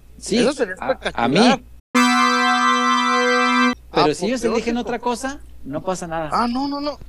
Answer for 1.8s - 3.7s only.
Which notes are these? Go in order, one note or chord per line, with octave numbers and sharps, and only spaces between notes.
B3 C6 D6 E6 G6 B6